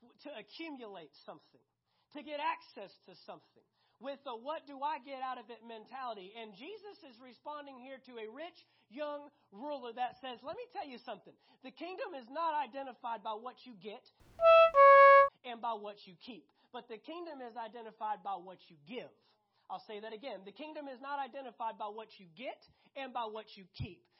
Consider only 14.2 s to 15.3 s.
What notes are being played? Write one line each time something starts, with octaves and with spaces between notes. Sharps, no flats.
E5
C#5